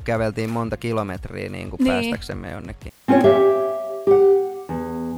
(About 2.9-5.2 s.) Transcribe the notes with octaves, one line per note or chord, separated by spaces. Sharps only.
C4 C#4 F4 B4 C#5
G4 C#5 E5 F5
G4 F#5
E2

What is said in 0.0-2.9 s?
käveltiin monta kilometriä niin kuin Niin. päästäksemme jonnekin.